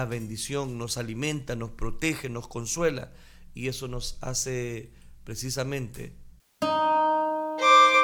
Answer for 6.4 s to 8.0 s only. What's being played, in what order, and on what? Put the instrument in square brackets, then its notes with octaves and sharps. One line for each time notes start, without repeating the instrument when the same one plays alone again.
[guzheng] D#4
[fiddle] C5 D6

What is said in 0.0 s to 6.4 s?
bendición, nos alimenta, nos protege, nos consuela y eso nos hace precisamente